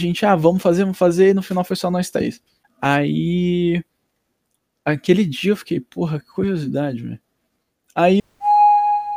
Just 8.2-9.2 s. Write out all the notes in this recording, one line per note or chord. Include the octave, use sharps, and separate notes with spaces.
G#5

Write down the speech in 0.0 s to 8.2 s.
gente, ah, vamos fazer, vamos fazer, e no final foi só nós três. Aí. Aquele dia eu fiquei, porra, que curiosidade, velho. Aí